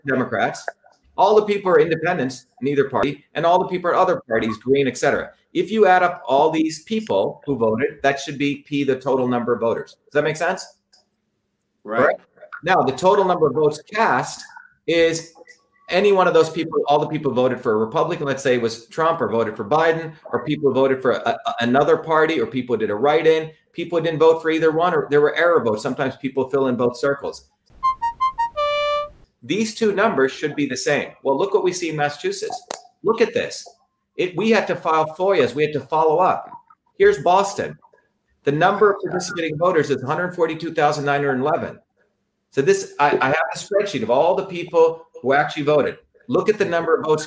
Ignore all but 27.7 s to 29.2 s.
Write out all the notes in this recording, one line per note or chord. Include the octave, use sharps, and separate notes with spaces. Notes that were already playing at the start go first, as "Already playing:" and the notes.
C6
A#5
C6
A#5
D5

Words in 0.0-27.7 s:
Democrats, all the people are independents in either party, and all the people are other parties, green, etc. If you add up all these people who voted, that should be P, the total number of voters. Does that make sense? Right. right. Now, the total number of votes cast is any one of those people, all the people voted for a Republican, let's say was Trump, or voted for Biden, or people voted for a, a, another party, or people did a write in. People didn't vote for either one, or there were error votes. Sometimes people fill in both circles.